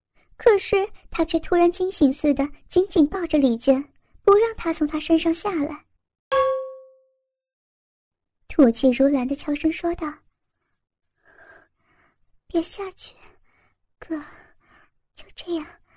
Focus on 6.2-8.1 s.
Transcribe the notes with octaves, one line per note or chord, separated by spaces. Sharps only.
C5 C#6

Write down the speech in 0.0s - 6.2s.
可是他却突然惊醒似的紧紧抱着李健，不让他从他身上下来。